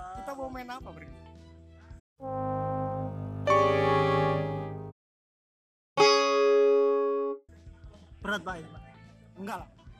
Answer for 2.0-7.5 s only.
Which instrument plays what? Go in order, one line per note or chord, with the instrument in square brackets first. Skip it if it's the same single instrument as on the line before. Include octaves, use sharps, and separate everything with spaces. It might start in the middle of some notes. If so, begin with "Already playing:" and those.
[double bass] G#1 D#3 [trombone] C4
[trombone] C#4 [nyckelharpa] G4 G#4 [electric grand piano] D5 C#6
[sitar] C#4 G#4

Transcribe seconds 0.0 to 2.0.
kita mau main apa berdua